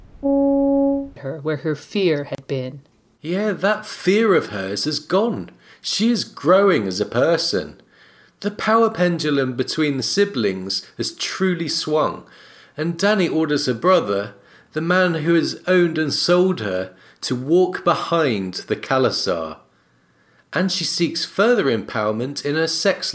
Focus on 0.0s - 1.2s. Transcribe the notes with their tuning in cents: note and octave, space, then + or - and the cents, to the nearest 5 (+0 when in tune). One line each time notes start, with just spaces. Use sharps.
C#4 +0